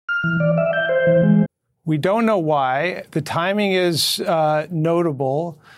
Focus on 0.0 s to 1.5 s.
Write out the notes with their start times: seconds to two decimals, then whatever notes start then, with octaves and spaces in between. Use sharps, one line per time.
0.09 F6
0.24 E3
0.40 D5
0.58 E5
0.73 G6
0.89 C5
1.07 E3
1.23 G#3